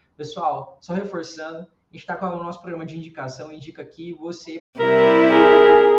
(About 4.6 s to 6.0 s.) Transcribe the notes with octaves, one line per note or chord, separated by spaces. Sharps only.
C3 G3 E4 A#4
G#4 A#4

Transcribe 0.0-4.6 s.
Pessoal, só reforçando, a gente está com o nosso programa de indicação, indica aqui, você